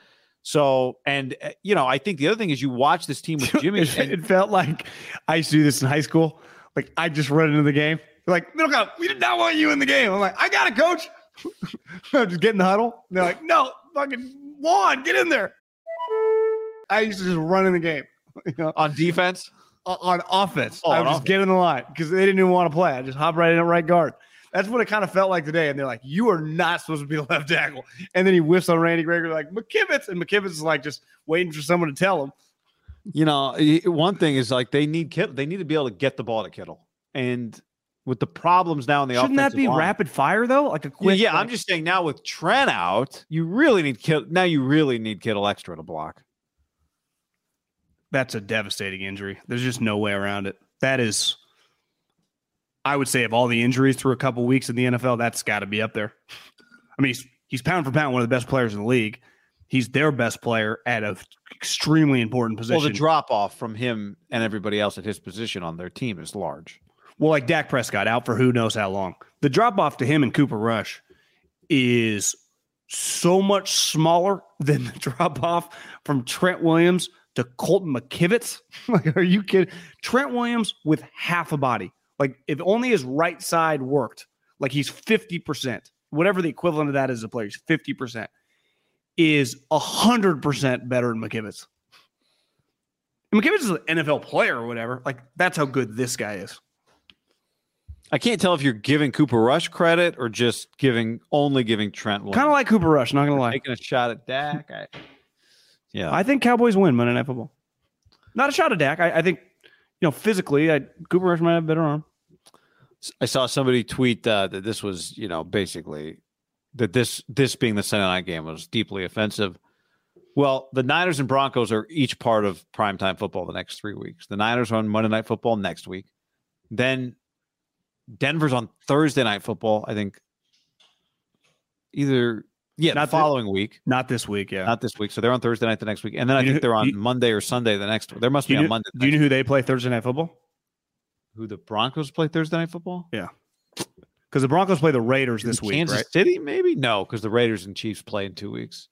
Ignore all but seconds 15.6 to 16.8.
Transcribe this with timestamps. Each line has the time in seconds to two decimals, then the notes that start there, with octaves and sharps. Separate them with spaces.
15.87 E5
15.98 B5
16.09 A4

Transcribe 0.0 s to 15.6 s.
So, and uh, you know, I think the other thing is you watch this team with Jimmy. it, and- it felt like I used to do this in high school. Like I just run into the game. They're like, middle guy, we did not want you in the game. I'm like, I got it, coach. I'm just getting the huddle. And they're like, no, fucking Juan, get in there.